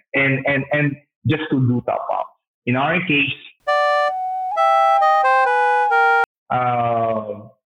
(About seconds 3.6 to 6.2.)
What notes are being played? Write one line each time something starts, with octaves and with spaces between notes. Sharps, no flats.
D5 F#5
G#5
E5 G5
D#5
C5
B4 G#5
A#4 G5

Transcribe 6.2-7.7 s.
uh,